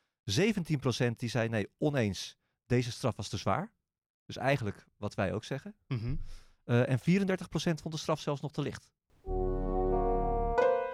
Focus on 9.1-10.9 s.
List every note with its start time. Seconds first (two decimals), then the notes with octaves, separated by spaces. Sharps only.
9.28 D1 F#2 F#4
9.92 A#3
10.58 B4 C5